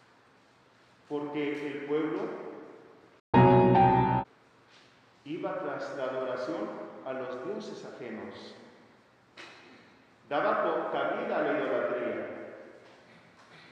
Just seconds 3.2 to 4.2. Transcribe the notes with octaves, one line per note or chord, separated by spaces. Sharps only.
C2 B2 F#3 G#5 A#5
G5 A5